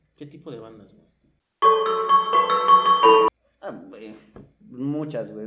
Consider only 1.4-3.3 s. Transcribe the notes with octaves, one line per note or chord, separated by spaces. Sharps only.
F#4 A4 C#5 C#6
E6
C#6
F#4 B4 C#6
E6
C#6
C#6
E4 A4 C#5 B5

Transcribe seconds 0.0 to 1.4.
¿Qué tipo de bandas, güey?